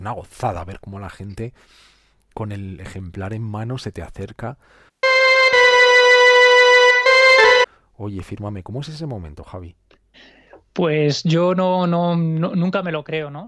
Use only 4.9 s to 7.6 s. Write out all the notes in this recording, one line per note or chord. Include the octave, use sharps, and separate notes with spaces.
C5
B4
C5
A4
B4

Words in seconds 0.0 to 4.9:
una gozada ver cómo la gente con el ejemplar en mano se te acerca